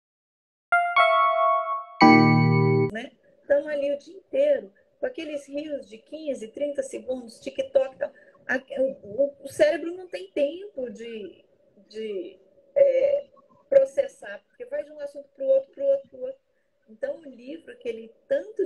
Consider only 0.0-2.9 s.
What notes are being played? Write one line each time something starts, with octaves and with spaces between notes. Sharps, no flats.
F5
E5 F5 C#6
A#2 D#3 G4 B5 C#7